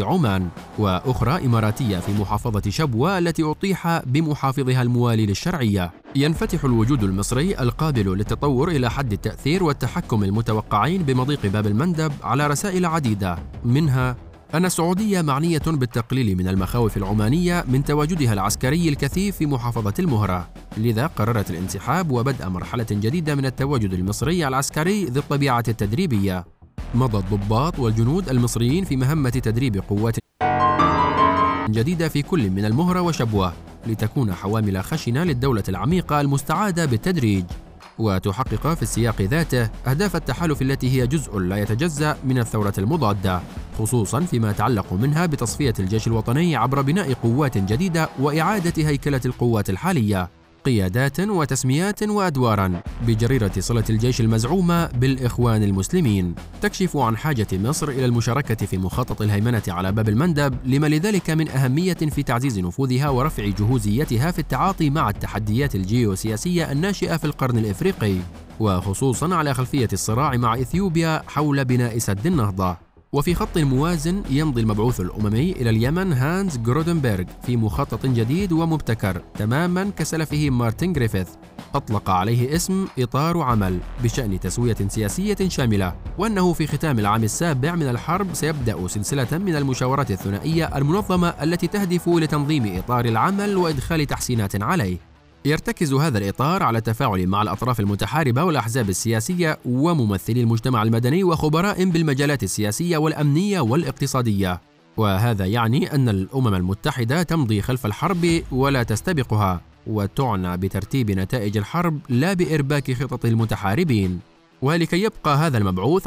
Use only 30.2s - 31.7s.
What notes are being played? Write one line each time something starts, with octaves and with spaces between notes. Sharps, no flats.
F#1 F#5
C6
E2 D6
B5
F#2 C6
C6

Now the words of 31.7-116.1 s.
جديدة في كل من المهرة وشبوة لتكون حوامل خشنة للدولة العميقة المستعادة بالتدريج. وتحقق في السياق ذاته أهداف التحالف التي هي جزء لا يتجزأ من الثورة المضادة. خصوصا فيما يتعلق منها بتصفية الجيش الوطني عبر بناء قوات جديدة وإعادة هيكلة القوات الحالية قيادات وتسميات وأدوارا بجريرة صلة الجيش المزعومة بالإخوان المسلمين. تكشف عن حاجة مصر إلى المشاركة في مخطط الهيمنة على باب المندب لما لذلك من أهمية في تعزيز نفوذها ورفع جهوزيتها في التعاطي مع التحديات الجيوسياسية الناشئة في القرن الإفريقي وخصوصا على خلفية الصراع مع إثيوبيا حول بناء سد النهضة. وفي خط موازن يمضي المبعوث الأممي إلى اليمن هانز جرودنبرغ في مخطط جديد ومبتكر تماما كسلفه مارتن جريفيث أطلق عليه اسم إطار عمل بشأن تسوية سياسية شاملة وأنه في ختام العام السابع من الحرب سيبدأ سلسلة من المشاورات الثنائية المنظمة التي تهدف لتنظيم إطار العمل وإدخال تحسينات عليه. يرتكز هذا الإطار على التفاعل مع الأطراف المتحاربة والأحزاب السياسية وممثلي المجتمع المدني وخبراء بالمجالات السياسية والأمنية والاقتصادية. وهذا يعني أن الأمم المتحدة تمضي خلف الحرب ولا تستبقها وتعنى بترتيب نتائج الحرب لا بإرباك خطط المتحاربين. ولكي يبقى هذا المبعوث